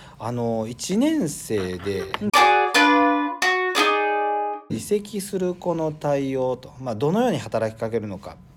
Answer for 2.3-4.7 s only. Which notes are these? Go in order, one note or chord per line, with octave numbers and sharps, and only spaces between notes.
F#4 G#4 D5 D6
D4 F4 B4
F#4
D#4 E4 G#4 D5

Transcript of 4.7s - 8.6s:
離席する子の対応と、まあ、どのように働きかけるのか